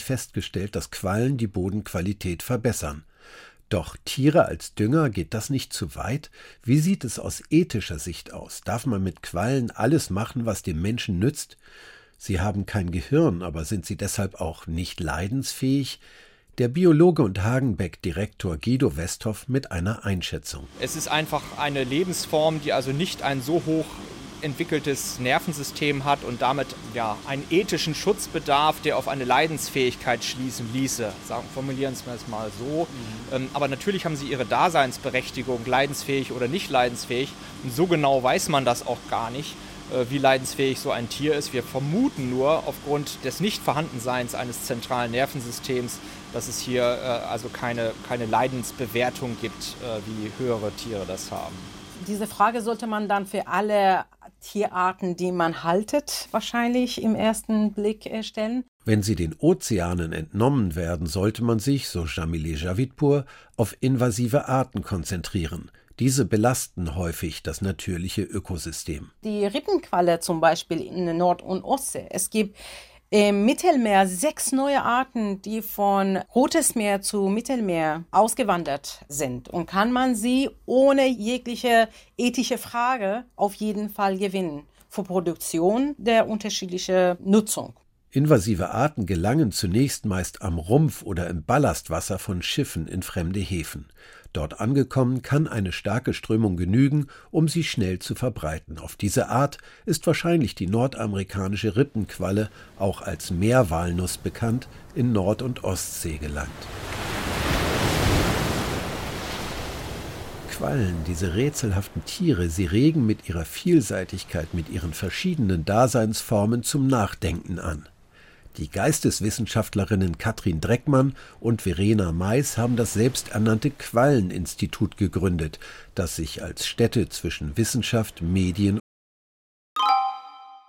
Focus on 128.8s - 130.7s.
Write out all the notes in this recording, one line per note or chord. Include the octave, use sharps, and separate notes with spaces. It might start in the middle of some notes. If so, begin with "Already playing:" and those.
G5 G#5 C6 D#6 E6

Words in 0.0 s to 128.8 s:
festgestellt, dass Quallen die Bodenqualität verbessern. Doch Tiere als Dünger geht das nicht zu weit? Wie sieht es aus ethischer Sicht aus? Darf man mit Quallen alles machen, was dem Menschen nützt? Sie haben kein Gehirn, aber sind sie deshalb auch nicht leidensfähig? Der Biologe und Hagenbeck-Direktor Guido Westhoff mit einer Einschätzung. Es ist einfach eine Lebensform, die also nicht ein so hoch entwickeltes Nervensystem hat und damit ja einen ethischen Schutzbedarf, der auf eine Leidensfähigkeit schließen ließe. Sagen, formulieren wir es mal so. Mhm. Ähm, aber natürlich haben sie ihre Daseinsberechtigung, leidensfähig oder nicht leidensfähig. Und so genau weiß man das auch gar nicht, äh, wie leidensfähig so ein Tier ist. Wir vermuten nur aufgrund des Nichtvorhandenseins eines zentralen Nervensystems, dass es hier äh, also keine, keine Leidensbewertung gibt, äh, wie höhere Tiere das haben. Diese Frage sollte man dann für alle Tierarten, die man haltet, wahrscheinlich im ersten Blick stellen. Wenn sie den Ozeanen entnommen werden, sollte man sich, so Jamile Javidpur, auf invasive Arten konzentrieren. Diese belasten häufig das natürliche Ökosystem. Die Rippenqualle zum Beispiel in der Nord- und Ostsee. Es gibt im Mittelmeer sechs neue Arten, die von Rotes Meer zu Mittelmeer ausgewandert sind. Und kann man sie ohne jegliche ethische Frage auf jeden Fall gewinnen. Für Produktion der unterschiedlichen Nutzung. Invasive Arten gelangen zunächst meist am Rumpf oder im Ballastwasser von Schiffen in fremde Häfen. Dort angekommen kann eine starke Strömung genügen, um sie schnell zu verbreiten. Auf diese Art ist wahrscheinlich die nordamerikanische Rippenqualle, auch als Meerwalnuss bekannt, in Nord- und Ostsee gelangt. Quallen, diese rätselhaften Tiere, sie regen mit ihrer Vielseitigkeit, mit ihren verschiedenen Daseinsformen zum Nachdenken an. Die Geisteswissenschaftlerinnen Katrin Dreckmann und Verena Mais haben das selbsternannte Qualleninstitut gegründet, das sich als Stätte zwischen Wissenschaft, Medien